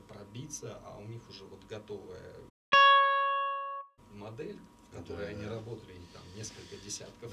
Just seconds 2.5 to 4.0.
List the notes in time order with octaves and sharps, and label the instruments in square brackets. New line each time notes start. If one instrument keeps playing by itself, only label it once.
[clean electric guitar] C#5